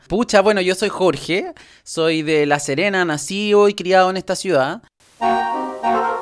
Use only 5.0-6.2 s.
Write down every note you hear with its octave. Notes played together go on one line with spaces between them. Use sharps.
A#3 F#4 G5 A#5
C4 D#4 G4
A#3 F#4 G5 A#5
A4 C5
A#4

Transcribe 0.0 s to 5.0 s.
Pucha, bueno, yo soy Jorge, soy de La Serena, nacido y criado en esta ciudad.